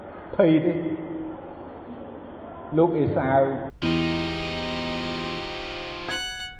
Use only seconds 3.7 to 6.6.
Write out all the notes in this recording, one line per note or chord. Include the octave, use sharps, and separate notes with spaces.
E2 F3 D#4 E4 G4 D#5
F#5 F#6 G#6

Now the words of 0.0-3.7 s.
ភ័យទេលោកអេសាវ